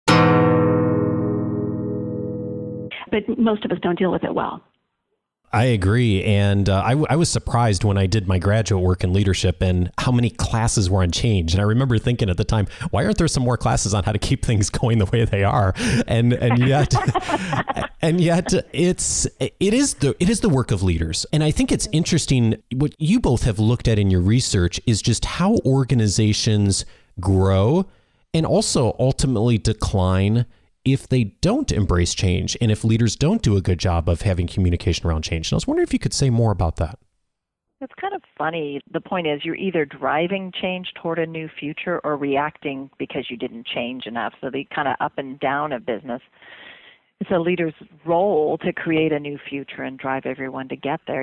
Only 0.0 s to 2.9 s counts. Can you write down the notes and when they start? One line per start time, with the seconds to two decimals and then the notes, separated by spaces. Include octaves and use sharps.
0.08 E2 G#2 B2 F#5 C6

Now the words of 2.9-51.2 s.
But most of us don't deal with it well. I agree. And uh, I, I, was surprised when I did my graduate work in leadership and how many classes were on change. And I remember thinking at the time, why aren't there some more classes on how to keep things going the way they are? And, and yet, and yet it's, it is the, it is the work of leaders. And I think it's interesting what you both have looked at in your research is just how organizations grow and also ultimately decline if they don't embrace change and if leaders don't do a good job of having communication around change. And I was wondering if you could say more about that. It's kind of funny. The point is, you're either driving change toward a new future or reacting because you didn't change enough. So the kind of up and down of business. It's a leader's role to create a new future and drive everyone to get there.